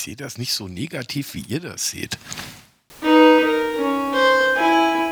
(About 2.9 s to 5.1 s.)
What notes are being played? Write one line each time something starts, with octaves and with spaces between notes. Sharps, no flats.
D#4 B4
A#4
C#4
C5
E4 G#5